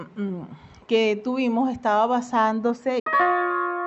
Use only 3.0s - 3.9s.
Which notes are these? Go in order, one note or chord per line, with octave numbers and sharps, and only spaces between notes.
D#5
C#5
F4